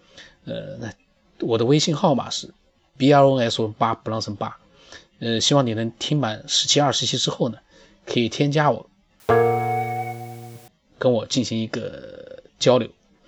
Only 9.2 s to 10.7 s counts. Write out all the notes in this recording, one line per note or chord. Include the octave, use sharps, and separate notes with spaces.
A#2 A4 A#4 F5 F#5 D6 G#6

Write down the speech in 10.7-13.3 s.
跟我进行一个交流。